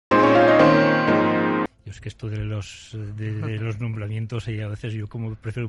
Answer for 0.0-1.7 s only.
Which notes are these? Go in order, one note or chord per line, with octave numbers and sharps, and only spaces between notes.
A#2 G#3 C4 D#4 C5
C#4 C#5
F4 F5
D#4 D#5
D#3 A#3 C4 C#4 C5
G#2 F3 A#3 D#4